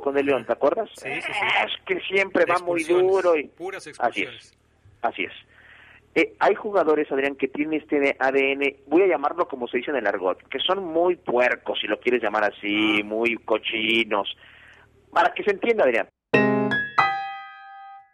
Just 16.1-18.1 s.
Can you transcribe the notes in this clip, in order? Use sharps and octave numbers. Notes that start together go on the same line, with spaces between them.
C3 G#3 A#6 E7
G#6
G5 D#6 B6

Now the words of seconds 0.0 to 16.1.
con el León, ¿te acuerdas? Sí, sí, sí. Es que siempre va muy Expulsiones, duro. Y... puras Así es, expulsiones. así es. Eh, hay jugadores, Adrián, que tienen este ADN, voy a llamarlo como se dice en el argot, que son muy puercos, si lo quieres llamar así, Ah. muy cochinos. Para que se entienda, Adrián,